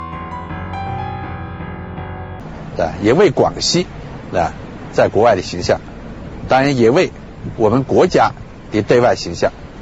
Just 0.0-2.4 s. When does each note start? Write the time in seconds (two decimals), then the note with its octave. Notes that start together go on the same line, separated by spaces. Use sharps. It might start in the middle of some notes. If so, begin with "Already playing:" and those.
Already playing: E2 C6 C#6
0.12 F#1 C6
0.31 B5
0.50 F#1
0.73 G5
0.86 B2
0.98 G#5
1.23 E2
1.60 F#1
1.97 F#1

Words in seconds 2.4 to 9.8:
的也为广西的在国外的形象，当然也为我们国家的对外形象